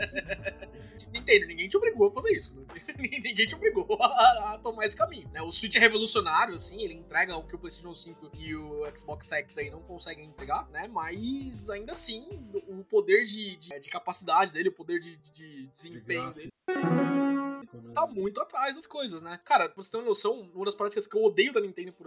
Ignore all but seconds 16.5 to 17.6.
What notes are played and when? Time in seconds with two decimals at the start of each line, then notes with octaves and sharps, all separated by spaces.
16.68 F#4
16.76 C#4
16.83 E3
16.90 B3
16.98 C#4